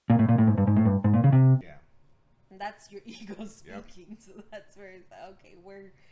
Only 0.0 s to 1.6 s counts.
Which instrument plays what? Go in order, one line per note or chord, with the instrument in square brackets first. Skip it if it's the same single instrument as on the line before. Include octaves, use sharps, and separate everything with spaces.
[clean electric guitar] A#2
A2
A#2
A2
G#2
G2
G#2
A2
G2
G#2
A#2
C#3
C3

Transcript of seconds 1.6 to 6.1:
Yeah. And that's your ego Yep. speaking. So that's where it's like, okay, where